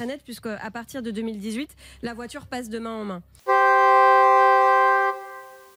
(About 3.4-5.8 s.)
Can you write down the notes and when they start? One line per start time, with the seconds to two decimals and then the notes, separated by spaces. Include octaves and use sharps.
3.48 G4 C5